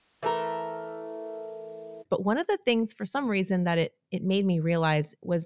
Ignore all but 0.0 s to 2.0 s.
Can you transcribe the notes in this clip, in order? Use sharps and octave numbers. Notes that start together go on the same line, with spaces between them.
E3 A3 A4 A#4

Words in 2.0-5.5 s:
But one of the things, for some reason, that it it made me realize was